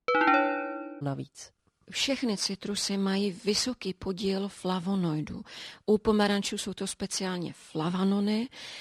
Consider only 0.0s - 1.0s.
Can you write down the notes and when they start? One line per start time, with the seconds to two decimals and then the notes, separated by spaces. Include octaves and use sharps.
0.08 B4
0.15 D#4
0.21 E4
0.27 D4
0.34 C#5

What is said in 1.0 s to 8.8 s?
navíc? Všechny citrusy mají vysoký podíl flavonoidů. U pomerančů jsou to speciálně flavanony